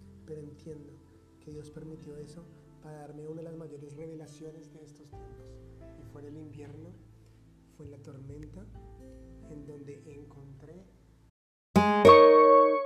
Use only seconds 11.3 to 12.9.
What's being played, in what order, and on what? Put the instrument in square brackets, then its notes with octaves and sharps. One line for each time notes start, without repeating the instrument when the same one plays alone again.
[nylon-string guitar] G#3
[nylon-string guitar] D#4 A#4 [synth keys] C#5 C#6